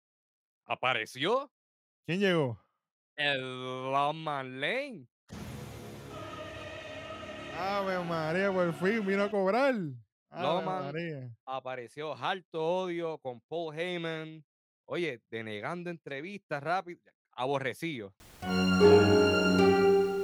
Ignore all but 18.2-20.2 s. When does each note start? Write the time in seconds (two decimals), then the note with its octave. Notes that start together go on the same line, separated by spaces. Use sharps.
18.42 F#2 F#4 F6
18.80 G2 G#3 D#4 F4 G#4
19.58 G4